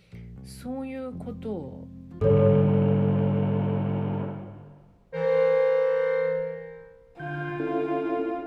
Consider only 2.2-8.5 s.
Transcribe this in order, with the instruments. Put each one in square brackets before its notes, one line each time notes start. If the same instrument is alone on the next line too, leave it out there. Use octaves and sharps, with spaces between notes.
[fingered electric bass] G#2 D3 G3 [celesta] A4 C#5
[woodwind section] E3 A#4 C5
[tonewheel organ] D3 G6 [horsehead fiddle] F4
[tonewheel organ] C#4 E4 A4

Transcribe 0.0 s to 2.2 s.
そういうことを